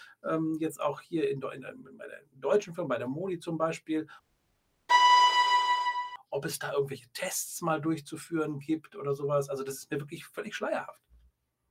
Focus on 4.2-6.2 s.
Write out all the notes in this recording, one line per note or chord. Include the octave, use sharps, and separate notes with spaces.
B5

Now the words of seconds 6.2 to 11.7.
ob es da irgendwelche Tests mal durchzuführen gibt oder sowas? Also das ist mir wirklich völlig schleierhaft.